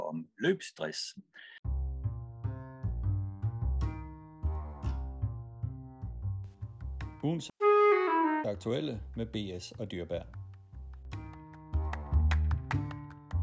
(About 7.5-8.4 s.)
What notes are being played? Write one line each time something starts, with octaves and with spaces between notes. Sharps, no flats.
G#4
F#4
E4
D#4